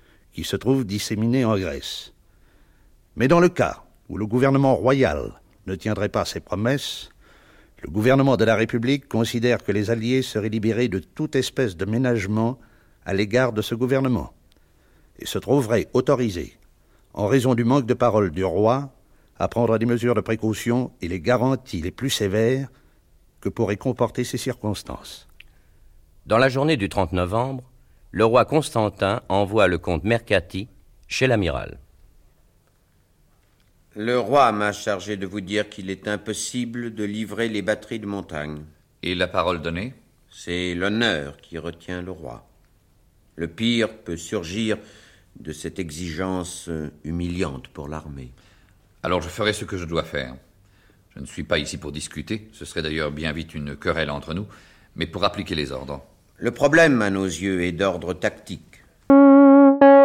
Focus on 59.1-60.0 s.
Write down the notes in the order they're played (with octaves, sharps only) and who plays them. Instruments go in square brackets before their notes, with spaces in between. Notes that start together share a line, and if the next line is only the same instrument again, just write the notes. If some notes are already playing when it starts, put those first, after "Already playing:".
Already playing: [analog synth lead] C#4
C#4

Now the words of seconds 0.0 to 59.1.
qui se trouve disséminé en Grèce. Mais dans le cas où le gouvernement royal ne tiendrait pas ses promesses, le gouvernement de la République considère que les Alliés seraient libérés de toute espèce de ménagement à l'égard de ce gouvernement, et se trouveraient autorisés, en raison du manque de parole du roi, à prendre des mesures de précaution et les garanties les plus sévères que pourraient comporter ces circonstances. Dans la journée du 30 novembre, le roi Constantin envoie le comte Mercati chez l'amiral. Le roi m'a chargé de vous dire qu'il est impossible de livrer les batteries de montagne. Et la parole donnée? C'est l'honneur qui retient le roi. Le pire peut surgir de cette exigence humiliante pour l'armée. Alors je ferai ce que je dois faire. Je ne suis pas ici pour discuter, ce serait d'ailleurs bien vite une querelle entre nous, mais pour appliquer les ordres. Le problème, à nos yeux, est d'ordre tactique.